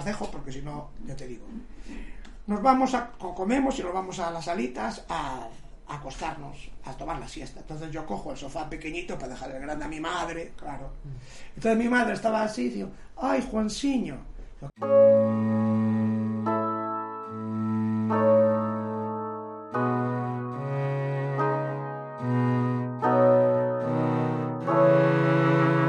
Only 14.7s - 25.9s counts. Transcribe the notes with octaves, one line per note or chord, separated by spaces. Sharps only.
A2 C#4 G#4 C#5
E4 A4 E5
A2
A3 D#4 A4 C#5
B2 G#3 B3 F#4
C#3
G#3 D#4 G#4
B2
B2 F#3 B3 D#4 A4
B2 D#3
C#3 E3 A3 E4 G#4 C#5